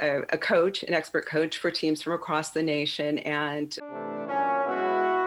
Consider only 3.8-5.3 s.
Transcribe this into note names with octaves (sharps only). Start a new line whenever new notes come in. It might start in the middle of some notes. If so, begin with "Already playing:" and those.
Already playing: D4
C3 E3 A3
A#2 F#3 A#3 C#4
B2 G#3 B3 E4 F#4